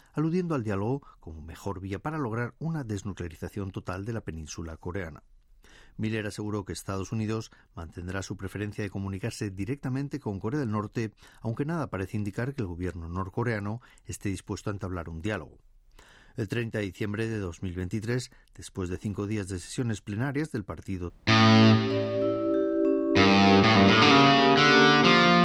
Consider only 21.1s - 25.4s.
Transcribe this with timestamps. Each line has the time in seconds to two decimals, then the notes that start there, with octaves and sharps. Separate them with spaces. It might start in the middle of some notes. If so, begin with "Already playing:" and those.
21.28 A2 C#4
21.59 G4
21.90 D5
22.22 E4
22.54 G4
22.85 C#4
23.16 G2 A#4
23.47 G4
23.64 A2
23.76 G2 A#3
23.88 A2
24.02 D3
24.10 C#3 C#4
24.42 G4
24.57 D3
24.73 A#3
25.04 F3 A#3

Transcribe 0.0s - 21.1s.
aludiendo al diálogo como mejor vía para lograr una desnuclearización total de la península coreana. Miller aseguró que Estados Unidos mantendrá su preferencia de comunicarse directamente con Corea del Norte, aunque nada parece indicar que el gobierno norcoreano esté dispuesto a entablar un diálogo. El 30 de diciembre de 2023, después de cinco días de sesiones plenarias del Partido